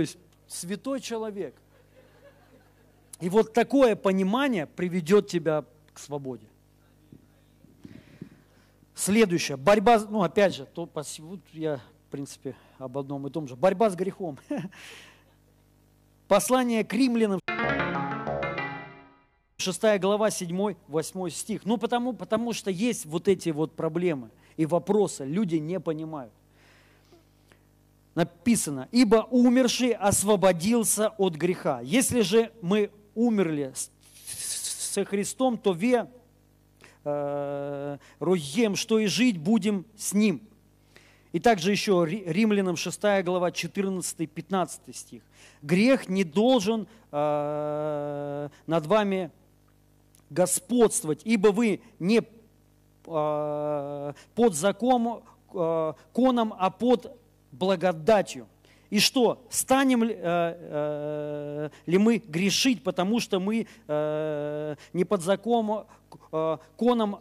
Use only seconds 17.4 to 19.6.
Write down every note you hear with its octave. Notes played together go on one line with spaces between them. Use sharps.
A3 F4
A#3
C#2
C#4
F3 D4
C#3
A3
C#2
E3 F4
C#3 G4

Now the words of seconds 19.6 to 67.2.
6 глава, 7-8 стих. Ну, потому, потому что есть вот эти вот проблемы и вопросы, люди не понимают написано, ибо умерший освободился от греха. Если же мы умерли со Христом, то ве э, роем, что и жить будем с Ним. И также еще Римлянам 6 глава 14-15 стих. Грех не должен э, над вами господствовать, ибо вы не э, под законом, э, коном, а под благодатью. И что, станем ли, э, э, ли мы грешить, потому что мы э, не под законом, э, коном,